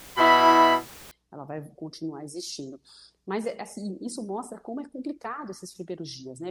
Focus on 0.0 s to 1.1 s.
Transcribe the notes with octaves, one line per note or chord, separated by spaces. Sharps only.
B2 E4 B5